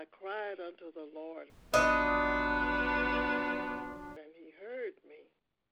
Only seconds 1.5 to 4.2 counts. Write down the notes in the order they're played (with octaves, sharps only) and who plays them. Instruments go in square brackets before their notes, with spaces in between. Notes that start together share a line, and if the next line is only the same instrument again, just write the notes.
[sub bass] G#1 [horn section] F3 F#3 D4 [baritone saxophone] B3 [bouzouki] D#5